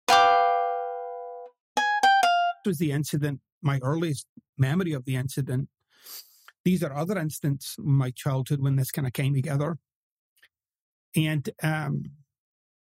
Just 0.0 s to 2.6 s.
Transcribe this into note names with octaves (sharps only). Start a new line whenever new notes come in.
B4 F5 G5 D6
G#5
G5
F5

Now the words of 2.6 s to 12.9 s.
was the incident, my earliest memory of the incident. These are other instances in my childhood when this kind of came together. And, um,